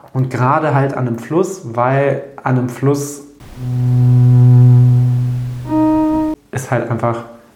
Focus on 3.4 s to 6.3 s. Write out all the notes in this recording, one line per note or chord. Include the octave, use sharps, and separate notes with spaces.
B2
D#4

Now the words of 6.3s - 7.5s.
ist halt einfach,